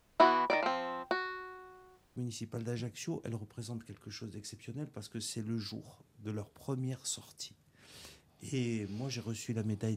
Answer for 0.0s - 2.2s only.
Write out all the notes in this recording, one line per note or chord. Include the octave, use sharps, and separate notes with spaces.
E3 B3 E4 F#4
D#3 E3 D5
F3 C4
F#4